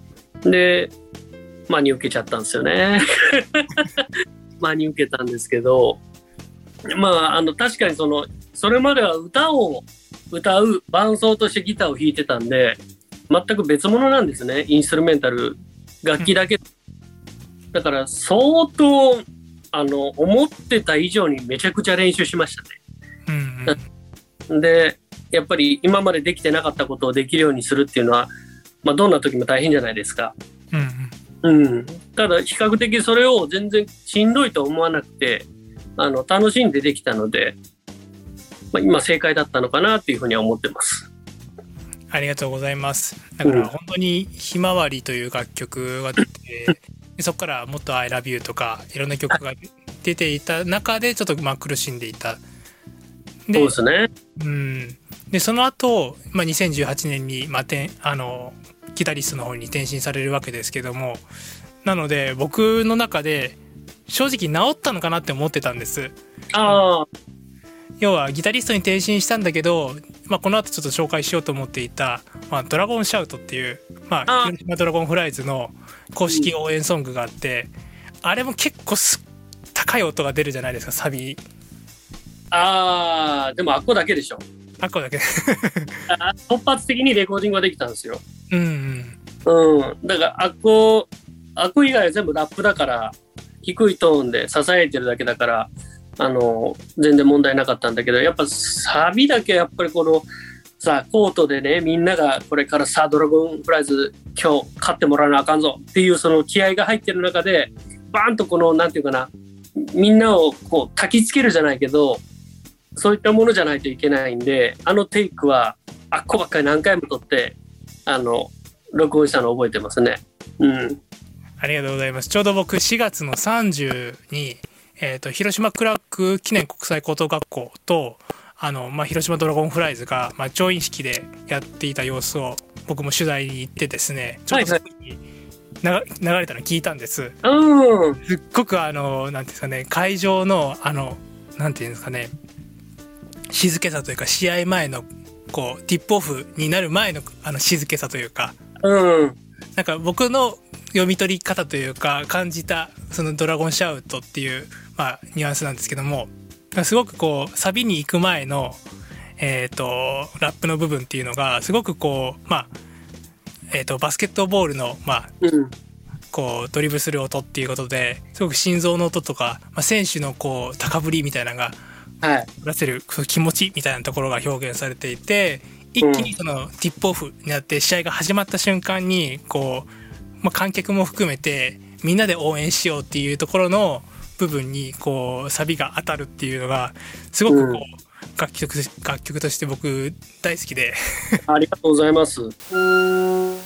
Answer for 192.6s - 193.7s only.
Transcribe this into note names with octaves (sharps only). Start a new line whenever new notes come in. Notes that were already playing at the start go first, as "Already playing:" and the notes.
F#3 F#4 F6